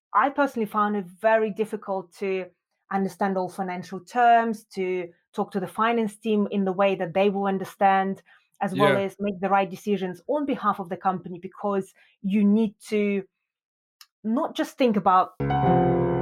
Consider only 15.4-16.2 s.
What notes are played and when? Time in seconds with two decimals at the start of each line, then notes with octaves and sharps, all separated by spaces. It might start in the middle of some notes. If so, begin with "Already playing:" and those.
Already playing: C#2
15.50 F#5
15.63 C3 F3 F#5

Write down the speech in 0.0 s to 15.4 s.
i personally found it very difficult to understand all financial terms to talk to the finance team in the way that they will understand as yeah. well as make the right decisions on behalf of the company because you need to not just think about